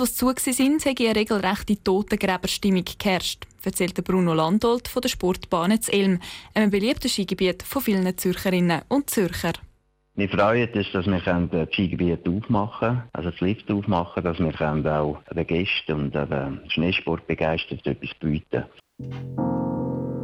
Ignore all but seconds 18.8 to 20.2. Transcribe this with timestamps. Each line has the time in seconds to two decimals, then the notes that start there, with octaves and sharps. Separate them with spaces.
18.99 F1
19.38 F2 D#3 A#3
19.76 F1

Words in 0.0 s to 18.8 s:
was zu sind, hat eine regelrechte Totengräberstimmung geherrscht, erzählt Bruno Landolt von der Sportbahn zu Elm, einem beliebten Skigebiet von vielen Zürcherinnen und Zürcher. Wir freuen uns, dass wir das Skigebiet aufmachen können, also das Lift aufmachen, dass wir auch den Gästen und den Schneesportbegeisterten etwas bieten